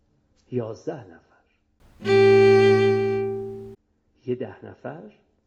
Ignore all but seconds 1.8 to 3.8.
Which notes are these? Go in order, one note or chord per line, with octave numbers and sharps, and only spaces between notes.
A2 G4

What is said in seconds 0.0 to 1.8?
یازده نفر.